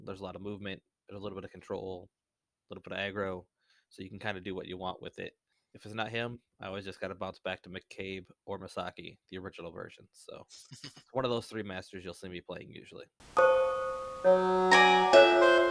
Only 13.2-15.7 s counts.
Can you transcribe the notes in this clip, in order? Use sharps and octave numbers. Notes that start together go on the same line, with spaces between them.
C5 A5 C#6 D#6
F#3 C#5
D5 G#5 A#5
F4 A4 C#5 E5 F#6
C5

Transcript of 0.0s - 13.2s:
There's a lot of movement. There's a little bit of control, a little bit of aggro. So you can kind of do what you want with it. If it's not him, I always just got to bounce back to McCabe or Misaki, the original version. So it's one of those three masters you'll see me playing usually.